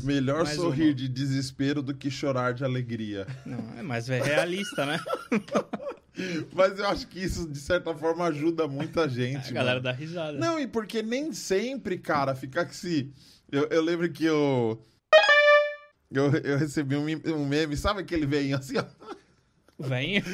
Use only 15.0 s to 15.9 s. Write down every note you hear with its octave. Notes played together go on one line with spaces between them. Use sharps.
D#5
G#5
G#6
D5